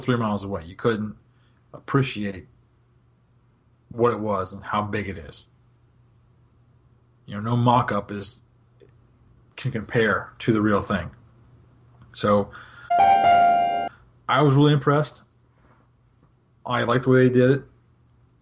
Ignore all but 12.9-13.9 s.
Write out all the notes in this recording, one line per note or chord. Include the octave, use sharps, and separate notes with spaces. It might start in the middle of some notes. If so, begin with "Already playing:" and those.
Already playing: F5
G5
F5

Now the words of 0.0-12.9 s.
three miles away. You couldn't appreciate what it was and how big it is. You know, no mock up is can compare to the real thing. So